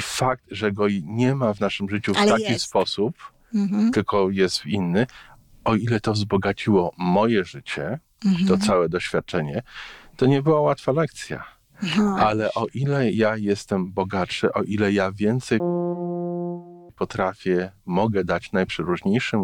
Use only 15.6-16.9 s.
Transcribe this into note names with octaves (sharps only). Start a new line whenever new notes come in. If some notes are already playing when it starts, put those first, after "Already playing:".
Already playing: F3
F3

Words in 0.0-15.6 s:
fakt, że go nie ma w naszym życiu w Ale taki jest. sposób, Mhm, tylko jest inny, o ile to wzbogaciło moje życie, mhm. to całe doświadczenie, to nie była łatwa lekcja. No, Ale o ile ja jestem bogatszy, o ile ja więcej